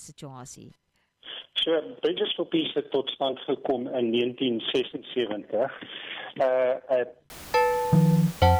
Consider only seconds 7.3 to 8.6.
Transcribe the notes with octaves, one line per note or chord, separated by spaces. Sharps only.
B4 A5 A6
D#3 F3
F2 C5 F#5 A5